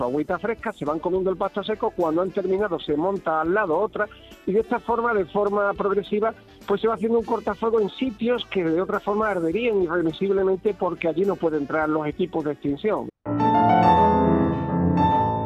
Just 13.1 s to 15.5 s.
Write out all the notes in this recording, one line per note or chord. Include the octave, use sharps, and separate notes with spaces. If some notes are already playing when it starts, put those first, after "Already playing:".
A#1
A3 A5
A2 F5
F3 F#5
E2 A5
G#3
C3
E3
F#1
F#1
F2
D3
A1 A5
A1